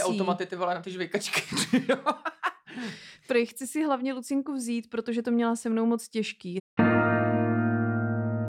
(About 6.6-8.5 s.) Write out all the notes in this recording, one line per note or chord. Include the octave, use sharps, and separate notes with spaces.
A2 A#3 D#4 F4